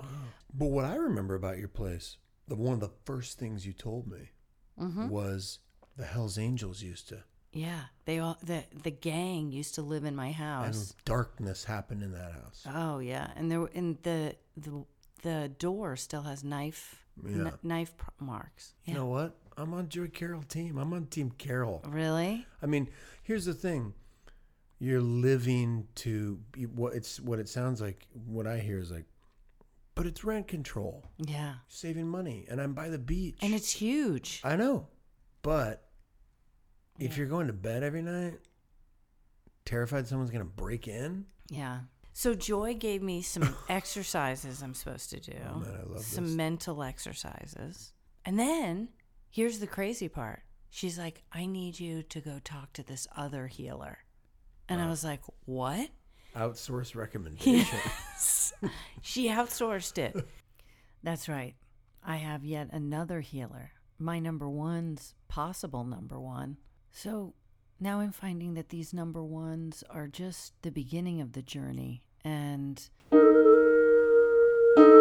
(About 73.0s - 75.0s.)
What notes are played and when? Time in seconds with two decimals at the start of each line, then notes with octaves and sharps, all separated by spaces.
73.12 D#4 A#4
73.23 A4
73.33 A#4
73.44 A4
73.54 A#4
74.77 D#4 A4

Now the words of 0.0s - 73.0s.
Ah. But what I remember about your place, the one of the first things you told me mm-hmm. was the Hell's Angels used to, Yeah. They all the the gang used to live in my house. and darkness happened in that house. Oh yeah, and there and the the the door still has knife kn- Yeah. knife pr- marks. You know what? I'm on Joy Carroll team. I'm on Team Carroll. Really? I mean, here's the thing: you're living to what it's what it sounds like. What I hear is like, but it's rent control, Yeah. saving money, and I'm by the beach. And it's huge. I know, but if you're going to bed every night, terrified someone's gonna break in, Yeah. So Joy gave me some exercises I'm supposed to do. Oh, man, I love some this. mental exercises. And then here's the crazy part. She's like, "I need you to go talk to this other healer." And I was like, "What?" outsource recommendation. Yes. She outsourced it. That's right. I have yet another healer, my number one's possible number one. So now I'm finding that these number ones are just the beginning of the journey, and